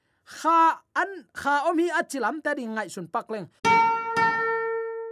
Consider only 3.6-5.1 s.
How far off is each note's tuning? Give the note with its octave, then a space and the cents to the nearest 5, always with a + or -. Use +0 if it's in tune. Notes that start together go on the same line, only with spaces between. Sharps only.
A#4 -35
A#4 -45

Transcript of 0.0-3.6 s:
kha an, kha om hi achilam ta ding ngai sun pak leng.